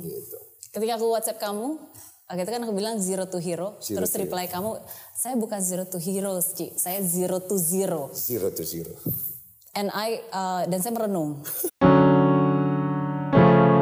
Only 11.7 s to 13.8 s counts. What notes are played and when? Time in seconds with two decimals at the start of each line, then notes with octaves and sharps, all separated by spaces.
11.81 D3 F#3 C#4
13.33 C#3 F3 A3 C#4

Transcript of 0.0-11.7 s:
Gitu. ketika aku WhatsApp kamu gitu kan aku bilang zero to hero Zero terus to reply kamu saya bukan zero to heroes Ci saya zero to zero Zero to zero. And I uh, dan saya merenung,